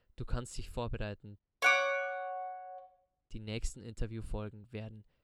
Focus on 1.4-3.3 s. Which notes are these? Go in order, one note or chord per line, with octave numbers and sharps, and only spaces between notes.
C#5 F#5 D6